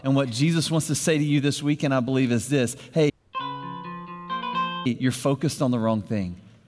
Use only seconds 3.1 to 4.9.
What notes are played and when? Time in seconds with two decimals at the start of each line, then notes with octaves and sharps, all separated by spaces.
3.35 C5
3.40 C#3 B4
3.63 F3
3.85 F3
4.08 F3
4.30 A#3 C5
4.43 B4
4.53 F3 C5